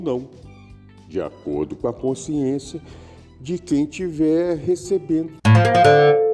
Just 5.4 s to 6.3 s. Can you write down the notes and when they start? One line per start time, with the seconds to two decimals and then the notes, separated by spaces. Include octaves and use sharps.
5.45 A2
5.55 F3
5.65 A#3
5.75 F3
5.85 D3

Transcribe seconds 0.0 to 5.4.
não, de acordo com a consciência de quem estiver recebendo